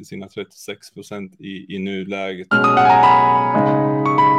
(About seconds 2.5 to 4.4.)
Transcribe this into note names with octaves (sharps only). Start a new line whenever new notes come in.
B2 G#3 C#4 F6
D#6
F#5
G#5
A#5
B5
C#3 G#3 D#4
C#6
B5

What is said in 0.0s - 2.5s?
sina 36 procent i, i nuläget.